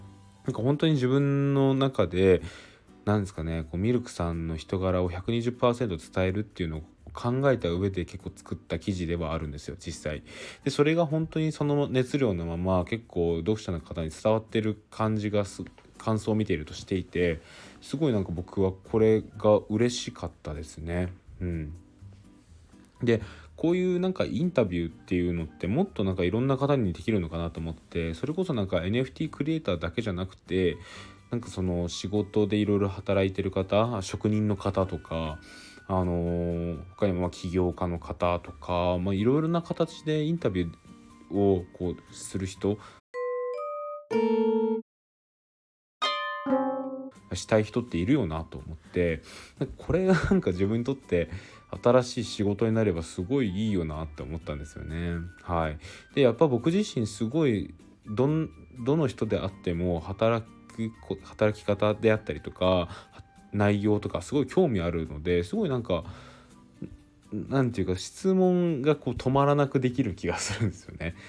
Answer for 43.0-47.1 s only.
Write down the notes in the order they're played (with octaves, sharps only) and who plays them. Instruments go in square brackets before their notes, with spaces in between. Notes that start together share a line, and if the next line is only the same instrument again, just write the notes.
[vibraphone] B4 C6
D5 D#6
[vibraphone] A3 A#3 [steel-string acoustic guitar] A4 A#4
[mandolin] D5 C6 D#6
[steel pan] C4 C#4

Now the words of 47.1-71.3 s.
したい人っているよなと思ってこれがなんか自分にとって新しい仕事になればすごいいいよなって思ったんですよね。はい、でやっぱ僕自身すごいどの人であっても働く働き方であったりとか内容とかすごい興味あるのですごいなんかなんていうか質問がこう止まらなくできる気がするんですよね。